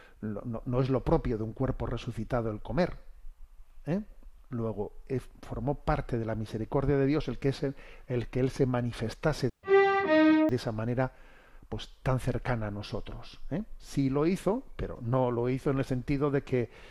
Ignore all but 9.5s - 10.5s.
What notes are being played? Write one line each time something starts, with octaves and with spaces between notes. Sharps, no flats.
G4
D#4